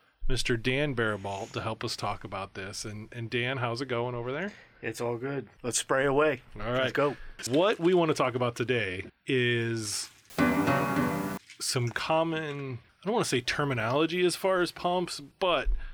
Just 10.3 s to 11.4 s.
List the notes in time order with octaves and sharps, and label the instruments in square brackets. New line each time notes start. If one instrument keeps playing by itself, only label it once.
[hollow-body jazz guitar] E2 [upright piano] G2
[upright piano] F#2
G2
[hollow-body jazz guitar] C#3 F#3
[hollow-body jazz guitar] E2 [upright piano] G2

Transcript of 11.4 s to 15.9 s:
some common, I don't want to say terminology as far as pumps, but